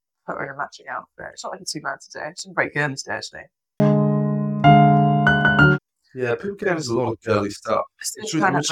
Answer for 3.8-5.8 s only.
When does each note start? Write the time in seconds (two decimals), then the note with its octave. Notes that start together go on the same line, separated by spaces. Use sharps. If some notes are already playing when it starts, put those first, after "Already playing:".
Already playing: D3 G#3 D#5
4.64 D3 G#3 F5
5.27 F#6
5.45 F#6
5.59 D3 F#3 F6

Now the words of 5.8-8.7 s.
Yeah, people gave us a lot of girly stuff, It's which, still kind of which